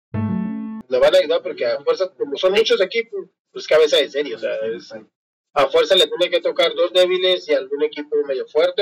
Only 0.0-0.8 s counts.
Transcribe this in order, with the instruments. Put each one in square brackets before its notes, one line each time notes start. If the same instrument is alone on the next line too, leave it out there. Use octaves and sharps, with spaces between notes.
[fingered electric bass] G#2 [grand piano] A3
[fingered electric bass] F#3
C#4